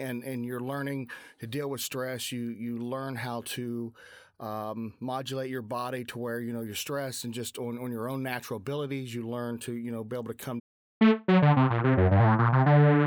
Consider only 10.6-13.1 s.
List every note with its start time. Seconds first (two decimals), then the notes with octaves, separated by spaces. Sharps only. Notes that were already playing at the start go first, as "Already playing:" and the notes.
11.01 A3
11.28 F#3
11.42 D3
11.57 C3
11.70 A#2
11.84 C3
11.97 F#2
12.11 G2
12.20 A#2
12.25 A2
12.39 A#2
12.52 C3
12.66 D3